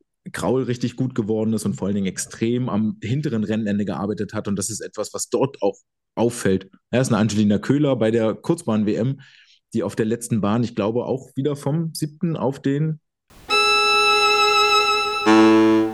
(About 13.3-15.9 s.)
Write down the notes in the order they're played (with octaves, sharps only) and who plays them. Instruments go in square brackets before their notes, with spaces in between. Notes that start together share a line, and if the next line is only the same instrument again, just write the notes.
[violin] G#4 E6
[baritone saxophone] A2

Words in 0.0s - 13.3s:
Graul richtig gut geworden ist und vor allen Dingen extrem am hinteren Rennende gearbeitet hat. Und das ist etwas, was dort auch auffällt. Er ist eine Angelina Köhler bei der Kurzbahn-WM, die auf der letzten Bahn, ich glaube, auch wieder vom siebten auf den